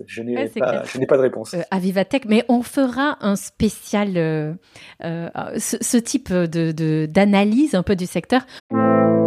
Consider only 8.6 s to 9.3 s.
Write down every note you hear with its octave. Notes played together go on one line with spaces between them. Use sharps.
A2 E3 C4